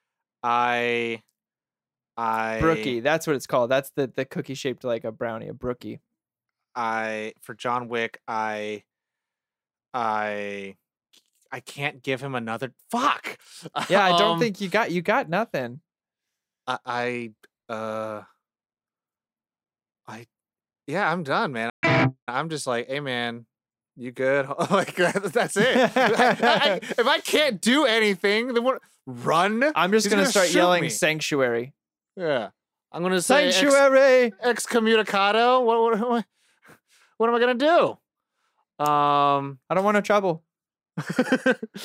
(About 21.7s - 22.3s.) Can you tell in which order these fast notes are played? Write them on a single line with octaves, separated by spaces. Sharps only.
E4 D#3 C3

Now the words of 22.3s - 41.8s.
I'm just like, hey man, you good? like that, that's it. I- I- if I can't do anything, then what run? I'm just gonna, gonna start yelling me. sanctuary. Yeah. I'm gonna say ex- Sanctuary. excommunicado. What, what, what, what am I gonna do? Um, I don't want no trouble. uh,